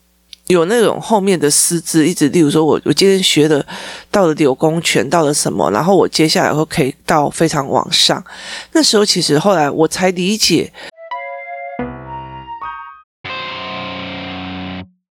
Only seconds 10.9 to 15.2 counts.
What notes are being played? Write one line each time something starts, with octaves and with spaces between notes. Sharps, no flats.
E5
C#5 F5 B5
C2 B3
A#5
C#6 D#6 G6
F#2 C5